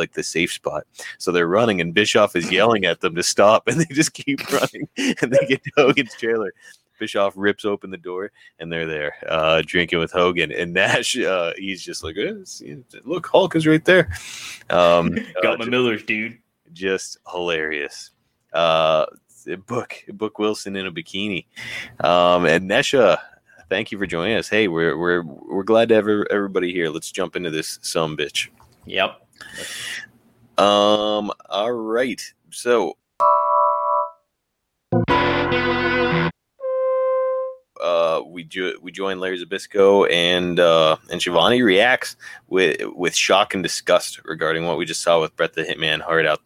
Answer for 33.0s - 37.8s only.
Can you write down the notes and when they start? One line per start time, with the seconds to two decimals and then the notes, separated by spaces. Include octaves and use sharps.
33.20 D5 E5 B5 C#6 D6 E6
34.92 A#2 F3 B3
35.09 F1 C#4 D4 F4 B4 B5
35.52 B3
36.11 E2
36.61 C5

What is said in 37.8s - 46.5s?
uh, we jo- we join Larry Zbyszko and uh, and Schiavone reacts with with shock and disgust regarding what we just saw with Bret the Hitman Hart out